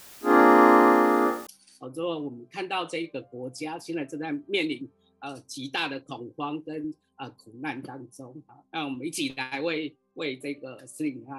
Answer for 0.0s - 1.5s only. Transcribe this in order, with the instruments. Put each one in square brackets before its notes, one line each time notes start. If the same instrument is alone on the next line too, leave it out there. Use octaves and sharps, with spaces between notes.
[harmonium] A#3 C4 D4 F4 G#4